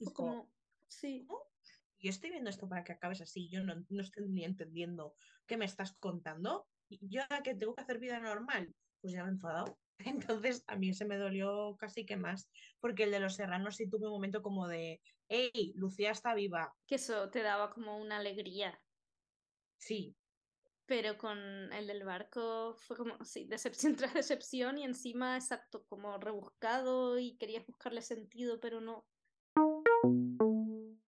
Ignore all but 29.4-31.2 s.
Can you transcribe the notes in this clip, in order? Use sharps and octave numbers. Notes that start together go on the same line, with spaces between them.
D#4
A#4
B2
A3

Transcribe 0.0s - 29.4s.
tipo, como, sí, yo estoy viendo esto para que acabes así, yo no, no estoy ni entendiendo qué me estás contando. Yo ahora que tengo que hacer vida normal, pues ya me he enfadado. Entonces a mí se me dolió casi que más, porque el de los serranos sí tuve un momento como de, hey, Lucía está viva. que eso te daba como una alegría. Sí, Pero con el del barco fue como, sí, decepción tras decepción y encima, exacto, como rebuscado y querías buscarle sentido, pero no,